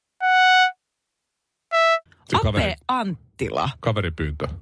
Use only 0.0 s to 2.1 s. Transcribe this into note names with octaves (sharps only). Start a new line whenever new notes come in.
F#5
E5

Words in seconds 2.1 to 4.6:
Se kaveri. Anttila. Kaveripyyntö.